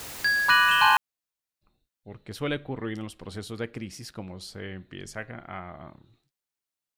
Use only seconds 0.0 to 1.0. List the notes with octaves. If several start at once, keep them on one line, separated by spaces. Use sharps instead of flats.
G#6
B5 D6 F#6 A#6 D#7 F#7
E7 F#7 G7
G#5 A5 C6 F#6 G6 D#7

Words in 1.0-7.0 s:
Porque suele ocurrir en los procesos de crisis, como se empieza a